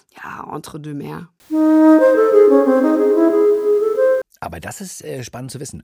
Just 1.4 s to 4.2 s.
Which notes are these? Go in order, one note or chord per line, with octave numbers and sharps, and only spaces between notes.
D#4
C5
A4
G#4
C#4
C4
D#4
G#4
E4
G#4
G#4
A4
C5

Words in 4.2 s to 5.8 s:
Aber das ist äh, spannend zu wissen.